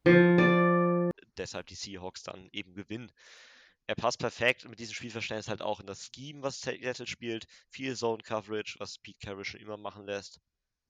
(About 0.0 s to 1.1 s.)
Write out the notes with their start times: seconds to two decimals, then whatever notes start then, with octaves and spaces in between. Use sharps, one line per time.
0.06 F3
0.38 D5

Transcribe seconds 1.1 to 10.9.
deshalb die Seahawks dann eben gewinnen. Er passt perfekt mit diesem Spielverständnis halt auch in das Scheme, was Seattle spielt. Viel Zone Coverage, was Pete Carroll schon immer machen lässt.